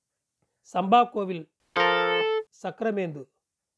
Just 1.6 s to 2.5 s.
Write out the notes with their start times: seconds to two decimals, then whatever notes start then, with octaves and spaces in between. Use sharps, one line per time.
1.77 F3 A4 A#4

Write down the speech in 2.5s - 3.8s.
சக்கரமேந்து